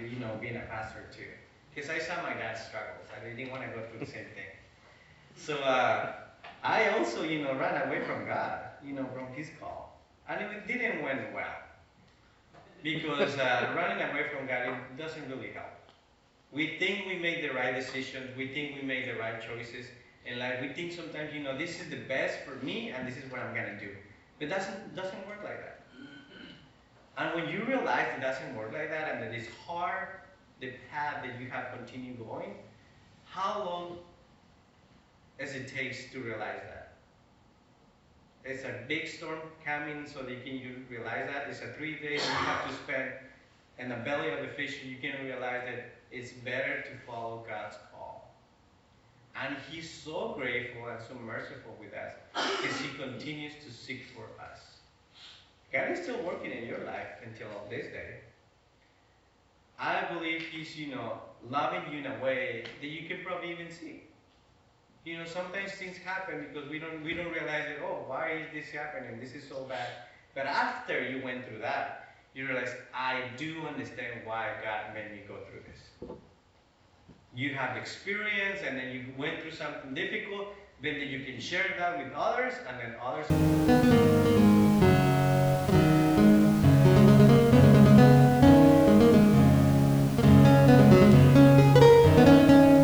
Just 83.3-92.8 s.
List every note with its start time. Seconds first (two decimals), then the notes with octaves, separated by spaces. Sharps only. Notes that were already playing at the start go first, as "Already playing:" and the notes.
Already playing: F2 D#3
83.68 B3
83.83 B3
83.91 G#2 D#3 A#3
84.25 A#3
84.37 G#3
84.82 F#2 C#3 F#3
85.68 G#3
85.72 F#2 D#3 F#3
86.18 G#3
86.63 F#2 C#3
86.85 F#3
86.96 G#3
87.08 G#3
87.20 G#3
87.29 A#3
87.52 F#2 C#3 B3
87.63 G#3
87.75 G#3
87.86 G#3
87.98 B3
88.42 F#2 D#3 C#4
88.88 G#3
89.01 A#3
89.14 G#3
89.33 F2 C#3
90.18 A#3
90.23 F#2 C#3 G#3
90.45 C#4
90.68 B3
90.79 G#3
90.91 F#3
91.01 G#3
91.13 F#2 C#3 B3
91.35 C#4
91.58 G#4
91.75 B4
91.81 A#4
92.04 F#2 D#3
92.18 B3
92.26 C#4
92.49 C#4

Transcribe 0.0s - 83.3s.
you know being a pastor too, because I saw my dad struggles. I didn't want to go through the same thing. So uh, I also you know ran away from God, you know, from His call, and it didn't went well because uh, running away from God it doesn't really help. We think we make the right decisions, we think we make the right choices in life. We think sometimes you know this is the best for me, and this is what I'm gonna do. But it doesn't, doesn't work like that. And when you realize it doesn't work like that and that it's hard, the path that you have continued going, how long does it take to realize that? It's a big storm coming so you can you realize that. It's a three days you have to spend in the belly of the fish you can realize that it's better to follow God's call. and he's so grateful and so merciful with us because he continues to seek for us. God is still working in your life until this day. I believe he's, you know, loving you in a way that you can probably even see. You know, sometimes things happen because we don't we don't realize it. oh, why is this happening? This is so bad. But after you went through that, you realize, I do understand why God made me go through this you have experience and then you went through something difficult, then you can share that with others and then others